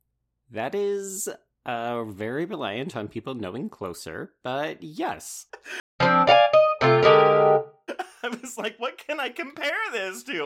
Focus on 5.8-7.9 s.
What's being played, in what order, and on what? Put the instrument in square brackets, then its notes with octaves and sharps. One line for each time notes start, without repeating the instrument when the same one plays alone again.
[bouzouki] F3 C4 D4
D5 F5 F#5 G#5
D#5
C3 A3 F4
D3 G#3 G4 A#4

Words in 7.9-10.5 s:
I was like, what can I compare this to?